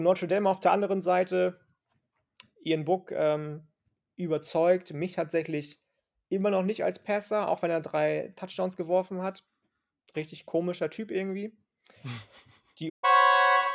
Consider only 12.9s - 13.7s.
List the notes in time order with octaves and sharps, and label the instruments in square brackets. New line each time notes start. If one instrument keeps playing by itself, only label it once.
[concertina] C5 C#5 F#5 B5 C#6